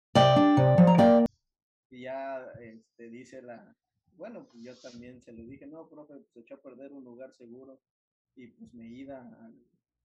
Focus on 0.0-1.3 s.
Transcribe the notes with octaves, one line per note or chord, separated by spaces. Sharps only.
C3 D5 G5
D4
C3
F3
A#5
A#3 D5 G5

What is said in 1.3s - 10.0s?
Y ya este, dice la, bueno, pues yo también se lo dije, no, profe, pues echó a perder un lugar seguro y pues me ida al,